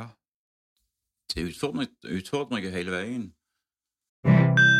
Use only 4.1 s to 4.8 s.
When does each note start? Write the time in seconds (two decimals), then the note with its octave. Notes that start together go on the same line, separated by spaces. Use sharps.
4.26 C3 E3 G3
4.57 G6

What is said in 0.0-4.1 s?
Ja? Det utfordrer, utfordrer meg hele veien.